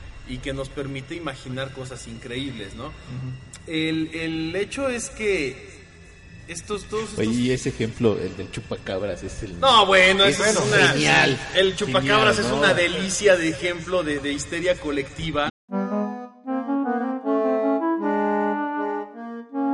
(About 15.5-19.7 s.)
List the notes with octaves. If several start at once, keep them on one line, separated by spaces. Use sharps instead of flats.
G3 B3
G#3
A#3 C4
C#4
A#3 B3
B3
C4
A3 C#4
C4
C#4
E4
G#3 D4
G#3
A#3
A#3 C#4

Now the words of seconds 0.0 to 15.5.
y que nos permite imaginar cosas increíbles, ¿no? el, el hecho es que estos, todos estos... Oye, y ese ejemplo, el del chupacabras, es el... No, bueno, Es eso es una... genial. El chupacabras Genial, es una delicia de ejemplo de, de histeria colectiva.